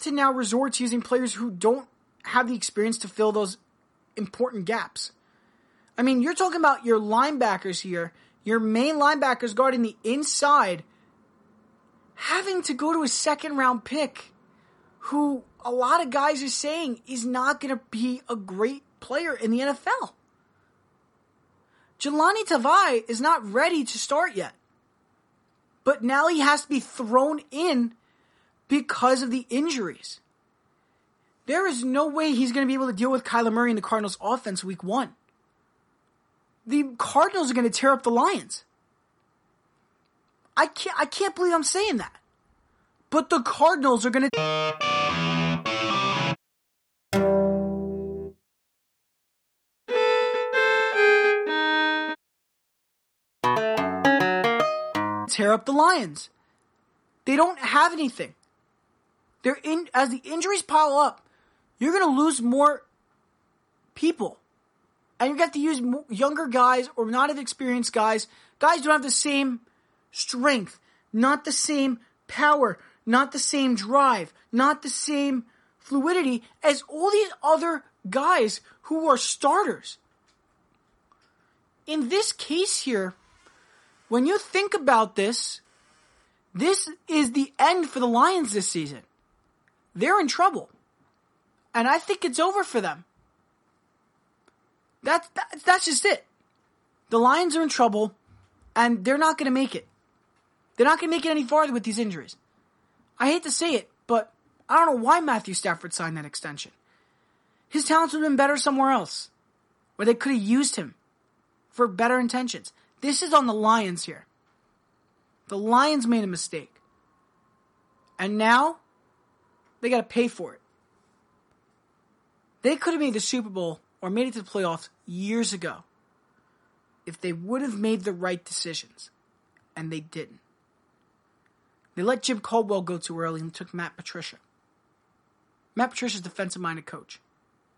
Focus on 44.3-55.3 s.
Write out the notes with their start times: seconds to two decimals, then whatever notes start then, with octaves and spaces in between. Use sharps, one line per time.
44.34 A#4 D#5
44.81 B3 D5
45.09 E2
45.66 E4 C#5
45.90 C3 G3
46.12 C#3 E3
47.13 E2 G3
49.89 A4 B4
50.53 A4 C5
50.94 G#4 G5
51.47 D#4
53.44 B2
53.56 A3
53.77 F#2
54.05 C#4
54.20 F#3
54.44 A#3
54.60 D#5
54.95 G#2